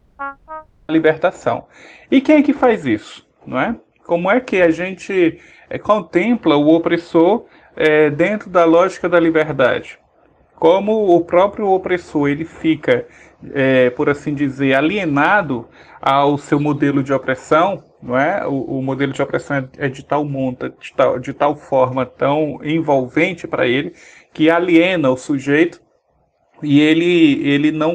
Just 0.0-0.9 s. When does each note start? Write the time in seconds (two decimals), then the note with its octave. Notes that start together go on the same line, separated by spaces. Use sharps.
0.20 C#4
0.49 D#4